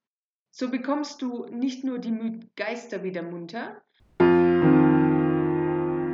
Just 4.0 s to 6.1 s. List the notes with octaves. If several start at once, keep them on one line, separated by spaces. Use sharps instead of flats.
F2 F4
D#3 C4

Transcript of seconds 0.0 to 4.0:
So bekommst du nicht nur die müden Geister wieder munter,